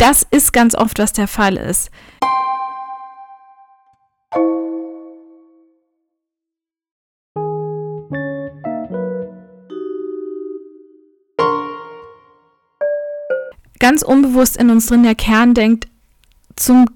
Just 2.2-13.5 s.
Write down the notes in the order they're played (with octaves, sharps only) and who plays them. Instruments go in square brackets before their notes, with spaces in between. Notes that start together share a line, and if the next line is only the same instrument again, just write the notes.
[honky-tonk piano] G5 [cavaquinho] C6
[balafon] E4 C5 D#5 F5 A5
[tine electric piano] D#3 G#4 G#5
D3 C#4 C#5 A6
A#3 D#4 E5 F5
F#3 A#4 B4
[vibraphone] D#4 F#4 G4
[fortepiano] A#4 C6 C#6
[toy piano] D5
C5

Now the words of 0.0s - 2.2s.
das ist ganz oft, was der Fall ist.